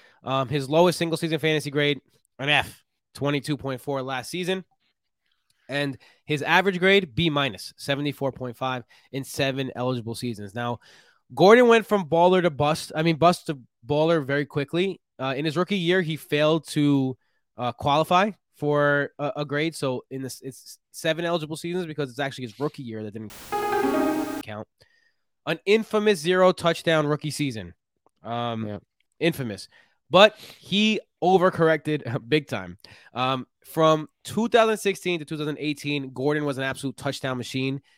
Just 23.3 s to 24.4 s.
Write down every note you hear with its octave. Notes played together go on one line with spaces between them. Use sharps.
G#4
G#4
G4
C#4
D#4